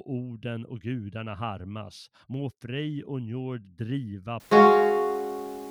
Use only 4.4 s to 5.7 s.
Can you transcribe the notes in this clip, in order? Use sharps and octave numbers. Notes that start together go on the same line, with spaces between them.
G#3 C#4 F#4 F5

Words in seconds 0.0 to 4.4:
orden och gudarna harmas. Må Frej och Njord driva